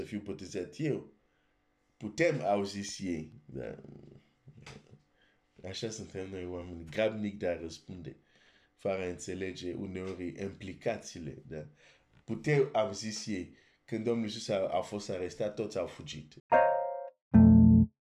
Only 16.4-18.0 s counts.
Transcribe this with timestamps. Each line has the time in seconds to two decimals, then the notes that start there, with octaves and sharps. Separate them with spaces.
16.52 C5 C#5 D#5 F5 G#5 A#5
17.34 B1 F2 A3